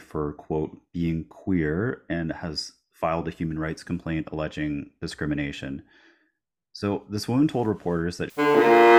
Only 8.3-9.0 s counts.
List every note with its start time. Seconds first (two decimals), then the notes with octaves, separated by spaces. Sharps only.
8.38 D3
8.55 A#2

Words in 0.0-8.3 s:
for, quote, being queer and has filed a human rights complaint alleging discrimination. So, this woman told reporters that